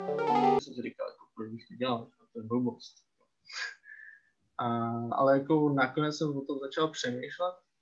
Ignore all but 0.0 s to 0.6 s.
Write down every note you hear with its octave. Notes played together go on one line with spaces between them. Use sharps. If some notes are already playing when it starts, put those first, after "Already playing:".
Already playing: F#3 G4
D3
A#4
B3 A4
G#4
G4